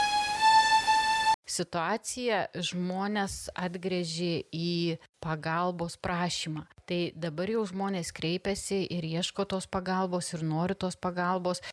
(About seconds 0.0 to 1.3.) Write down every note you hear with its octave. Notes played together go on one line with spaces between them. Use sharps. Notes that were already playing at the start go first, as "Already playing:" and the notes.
Already playing: G#5
A5
A5